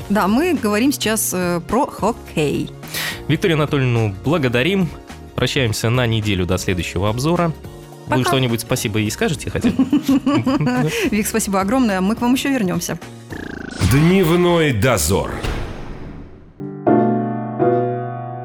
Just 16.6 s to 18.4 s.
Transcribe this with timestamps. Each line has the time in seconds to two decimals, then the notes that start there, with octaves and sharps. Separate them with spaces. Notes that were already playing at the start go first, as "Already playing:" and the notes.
Already playing: D3 G3
16.86 B2 A3 D4 F4
17.59 B2 B3 F4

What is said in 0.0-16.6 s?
Да, мы говорим сейчас э, про хоккей. Викторию Анатольевну благодарим. Прощаемся на неделю до следующего обзора. Вы Пока. что-нибудь спасибо ей скажете хотя бы? Вик, спасибо огромное. Мы к вам еще вернемся. Дневной дозор.